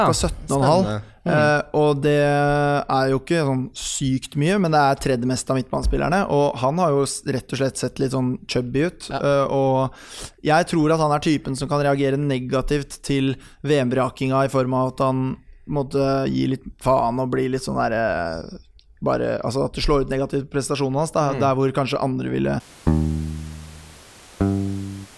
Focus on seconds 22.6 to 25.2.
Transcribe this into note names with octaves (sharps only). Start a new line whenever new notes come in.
D#2
G2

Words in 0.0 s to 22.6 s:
på 17,5. Eh, og det er jo ikke sånn sykt mye, men det er tredje mest av midtbanespillerne. Og han har jo rett og slett sett litt sånn chubby ut. Eh, og jeg tror at han er typen som kan reagere negativt til VM-vrakinga i form av at han måtte gi litt faen og bli litt sånn derre bare, altså At det slår ut negativt prestasjonen hans, da, der hvor kanskje andre ville